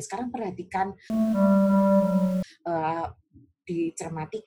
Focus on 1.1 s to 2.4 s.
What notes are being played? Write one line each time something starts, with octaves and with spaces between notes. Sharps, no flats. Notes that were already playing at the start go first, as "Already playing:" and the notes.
Already playing: A3
G3
G3
F#3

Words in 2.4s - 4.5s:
uh, dicermati